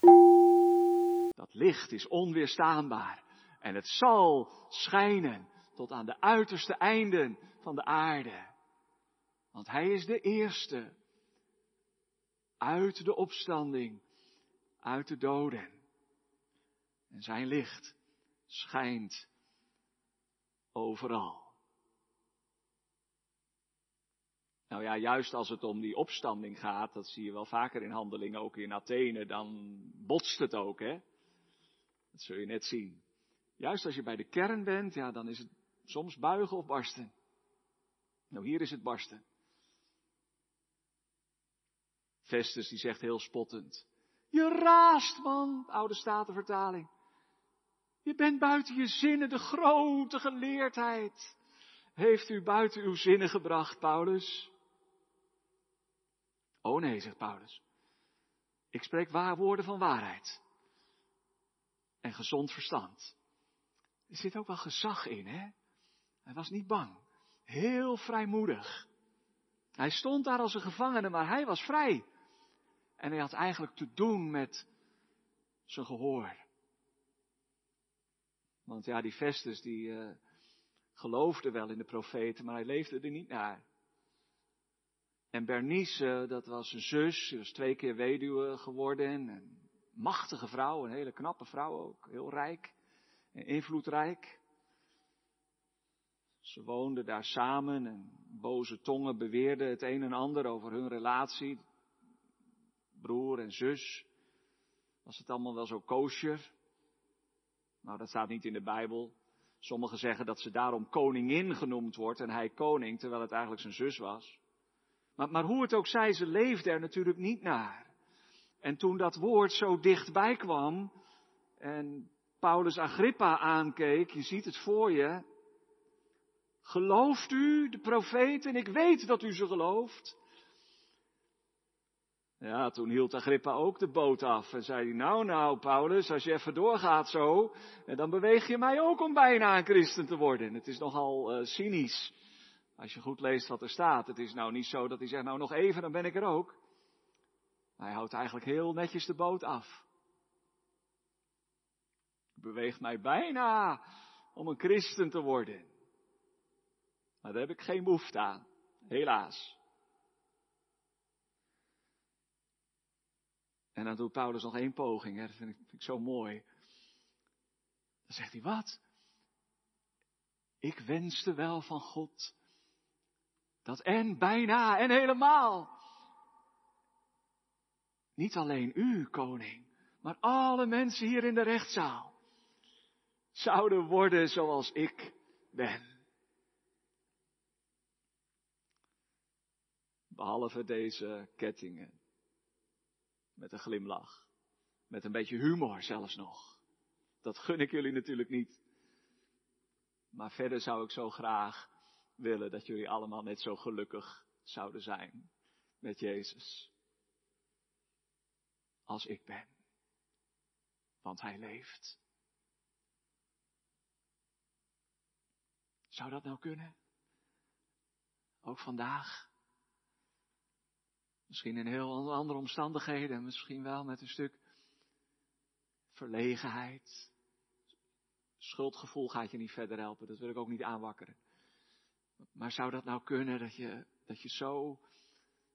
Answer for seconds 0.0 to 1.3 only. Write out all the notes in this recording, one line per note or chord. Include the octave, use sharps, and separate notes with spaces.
F4 G5